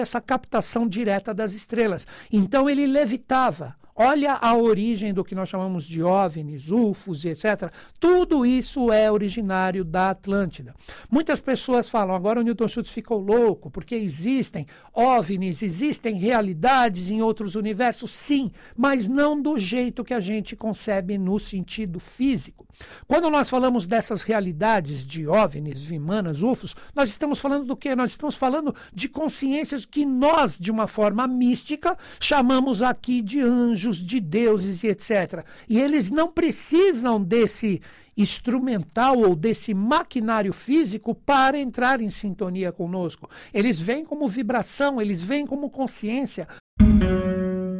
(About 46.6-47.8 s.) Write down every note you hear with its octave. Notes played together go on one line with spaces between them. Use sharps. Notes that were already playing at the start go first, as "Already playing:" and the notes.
G#3
G#3
F#3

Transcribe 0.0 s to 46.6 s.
essa captação direta das estrelas. Então ele levitava Olha a origem do que nós chamamos de OVNIs, UFOs, etc. Tudo isso é originário da Atlântida. Muitas pessoas falam, agora o Newton Schultz ficou louco, porque existem OVNIs, existem realidades em outros universos, sim, mas não do jeito que a gente concebe no sentido físico. Quando nós falamos dessas realidades de OVNIs, Vimanas, UFOs, nós estamos falando do quê? Nós estamos falando de consciências que nós, de uma forma mística, chamamos aqui de anjos, de deuses e etc. E eles não precisam desse instrumental ou desse maquinário físico para entrar em sintonia conosco. Eles vêm como vibração, eles vêm como consciência.